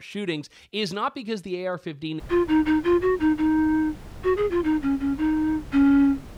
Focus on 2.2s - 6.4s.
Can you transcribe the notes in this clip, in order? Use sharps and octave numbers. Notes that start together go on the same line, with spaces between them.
F4
D#4
D#4
F4
F#4
D#4
D#4
F#4
G#4
F4
D#4
C#4
C#4
D#4
C#4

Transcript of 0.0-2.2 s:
shootings is not because the AR 15